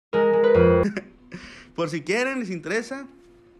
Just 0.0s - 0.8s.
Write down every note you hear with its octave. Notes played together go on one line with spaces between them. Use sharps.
G#3 A#4
G#3
B4
F2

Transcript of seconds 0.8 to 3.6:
Por si quieren, les interesa,